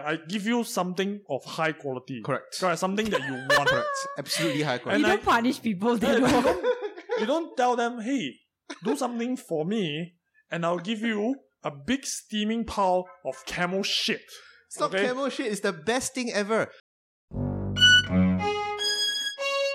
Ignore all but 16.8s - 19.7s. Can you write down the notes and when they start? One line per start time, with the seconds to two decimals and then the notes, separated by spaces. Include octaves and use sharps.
17.36 G1
17.78 F#6
18.10 F#2
18.42 G#4
18.80 G#6
19.39 C#5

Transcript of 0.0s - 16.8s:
I give you something of high quality. correct. Correct, something that you want. Correct. Absolutely high quality. And I- don't punish people, Yeah, they you, don't, you don't tell them, hey, do something for me, and I'll give you a big steaming pile of camel shit. Stop okay? camel shit. It's the best thing ever.